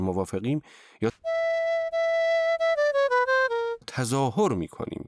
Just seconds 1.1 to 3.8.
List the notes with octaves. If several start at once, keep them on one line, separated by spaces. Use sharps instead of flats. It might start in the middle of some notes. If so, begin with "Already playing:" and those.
E5
E5
E5
D5
C#5
B4
C5
A#4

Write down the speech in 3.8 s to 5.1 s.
تظاهر می کنیم